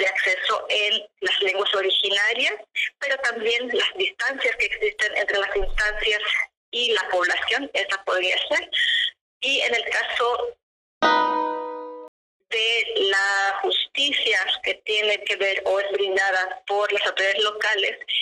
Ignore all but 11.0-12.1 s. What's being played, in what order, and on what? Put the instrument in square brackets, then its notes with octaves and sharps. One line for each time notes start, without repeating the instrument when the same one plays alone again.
[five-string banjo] D#4 B4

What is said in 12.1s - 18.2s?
de la justicia que tiene que ver o es brindada por las autoridades locales,